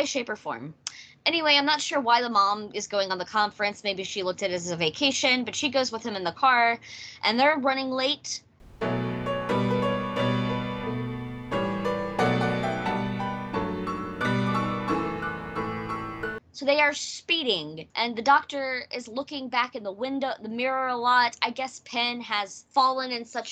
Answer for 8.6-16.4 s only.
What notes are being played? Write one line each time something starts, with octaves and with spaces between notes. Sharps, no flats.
E2 B2 F#3 A3 C#5 E5
C#5
B2 G3 B4
B4
C#5
B2 G3 C#5
B4
B2 A3
A2 E3 G3 C#5
B4 D5
B2 F#3 A3 D5 F#5
D5 F#5
E5 G5
B2 G3 F#5 A5
G5 B5
G2 F#3 A3 A5 C#6
C#6 E6
B2 G3 D6 F#6
D6
C#6 E6
F#2 E3 A3 C#6 E6
D6 F#6
A2 E3 A3 C#6 E6
C#6 E6
A3 F#6